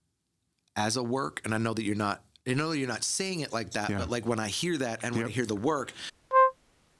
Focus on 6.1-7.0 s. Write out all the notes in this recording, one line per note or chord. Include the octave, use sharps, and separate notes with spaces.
C5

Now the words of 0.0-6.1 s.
as a work and I know that you're not I know that you're not saying it like that, Yeah. but like when I hear that and when I hear the work,